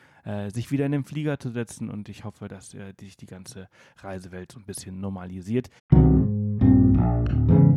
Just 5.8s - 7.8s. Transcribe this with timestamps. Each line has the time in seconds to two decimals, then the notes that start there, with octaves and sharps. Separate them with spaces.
5.92 C2 B2 D#3 F#3
6.16 G#2
6.61 A#1 G2 C4
6.94 A#1
7.30 D1
7.49 E2 G#2 C#3